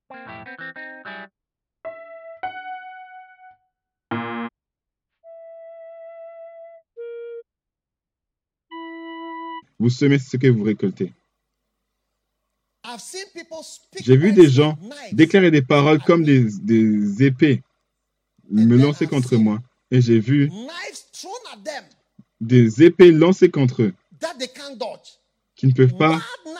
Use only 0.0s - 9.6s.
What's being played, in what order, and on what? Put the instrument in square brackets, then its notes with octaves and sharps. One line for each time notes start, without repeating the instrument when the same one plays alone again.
[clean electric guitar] A#3 C4
B1 F2 A2 A3 E4 G4
B3 C4
E3 C4
C4 D#4
F#3 G3 E4 G#4
[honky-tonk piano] E5
F#5
A#2
[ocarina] E5
A#4
[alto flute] E4 [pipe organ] B5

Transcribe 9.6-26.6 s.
vous semez, c'est ce que vous récoltez. J'ai vu des gens déclarer des paroles comme des, des épées me lancer contre moi. Et j'ai vu des épées lancées contre eux qui ne peuvent pas